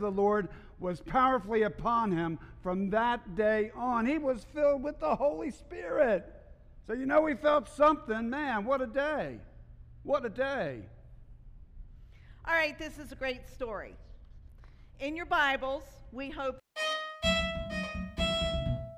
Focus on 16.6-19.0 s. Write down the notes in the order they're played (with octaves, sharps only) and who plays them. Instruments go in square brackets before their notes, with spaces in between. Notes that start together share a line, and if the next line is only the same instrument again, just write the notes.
[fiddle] D#5
[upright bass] F#3 [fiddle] E5
[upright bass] F#3
G#3
[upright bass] F#3 [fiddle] D#5
[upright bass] F#3
[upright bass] F#3 [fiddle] E5
[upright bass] E3
D#3
C#3
B2